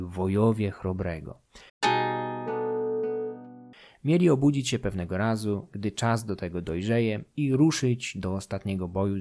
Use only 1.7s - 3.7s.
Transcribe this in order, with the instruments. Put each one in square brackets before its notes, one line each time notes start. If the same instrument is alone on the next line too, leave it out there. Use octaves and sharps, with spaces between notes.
[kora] B2 G3 F5 [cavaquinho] D#4 G#4 A5
[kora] B3 D4 [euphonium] A4
[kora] B3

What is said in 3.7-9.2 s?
Mieli obudzić się pewnego razu, gdy czas do tego dojrzeje i ruszyć do ostatniego boju